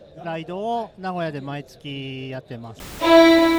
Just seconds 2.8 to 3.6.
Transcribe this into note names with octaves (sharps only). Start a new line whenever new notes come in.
E4